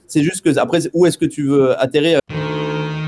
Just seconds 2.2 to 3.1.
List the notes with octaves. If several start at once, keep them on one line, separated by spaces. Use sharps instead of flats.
D2 D#3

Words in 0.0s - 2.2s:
C'est juste que après, où est-ce que tu veux atterrir?